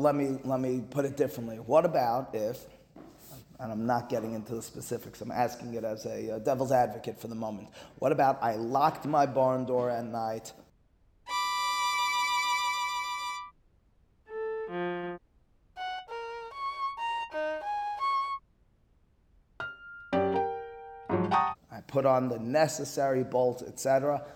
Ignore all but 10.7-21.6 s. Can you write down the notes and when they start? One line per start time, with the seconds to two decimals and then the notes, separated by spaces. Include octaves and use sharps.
11.29 B5 D6
14.30 A4
14.70 F3
15.77 F#5
16.09 A#4
16.53 C#6
16.98 A#5
17.32 D#4
17.63 G#5
18.01 C#6
19.60 F6
20.13 F#2 G4 D5
20.34 A#4 G5
21.09 G#2 F3 F#3
21.31 F#5 G5 A5 A#5 C#6 D#6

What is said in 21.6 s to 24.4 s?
I put on the necessary bolt, etc.